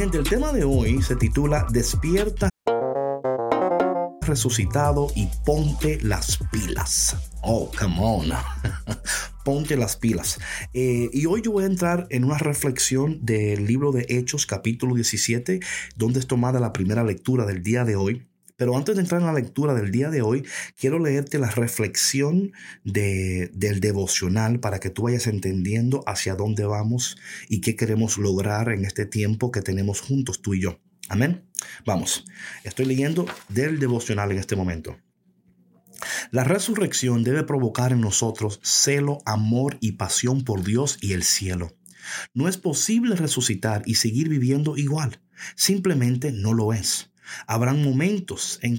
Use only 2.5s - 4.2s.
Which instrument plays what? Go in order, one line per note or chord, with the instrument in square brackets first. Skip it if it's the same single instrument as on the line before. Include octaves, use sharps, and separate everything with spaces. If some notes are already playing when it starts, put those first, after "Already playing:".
[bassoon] A#2 [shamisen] A#3
[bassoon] C3
C#3
C3
A#2
[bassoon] A#2 [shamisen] C4 D#4
[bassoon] F#3
F3
[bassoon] F#3 [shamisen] C#4 F4
[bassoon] F3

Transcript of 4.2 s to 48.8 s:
resucitado y ponte las pilas. Oh, come on. ponte las pilas. Eh, y hoy yo voy a entrar en una reflexión del libro de Hechos, capítulo 17, donde es tomada la primera lectura del día de hoy. Pero antes de entrar en la lectura del día de hoy, quiero leerte la reflexión de, del devocional para que tú vayas entendiendo hacia dónde vamos y qué queremos lograr en este tiempo que tenemos juntos tú y yo. Amén. Vamos, estoy leyendo del devocional en este momento. La resurrección debe provocar en nosotros celo, amor y pasión por Dios y el cielo. No es posible resucitar y seguir viviendo igual. Simplemente no lo es. Habrán momentos en